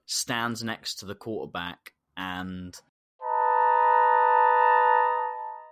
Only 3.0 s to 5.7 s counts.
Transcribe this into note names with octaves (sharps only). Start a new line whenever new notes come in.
B4 D#5 A5 A#5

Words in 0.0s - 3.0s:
stands next to the quarterback, and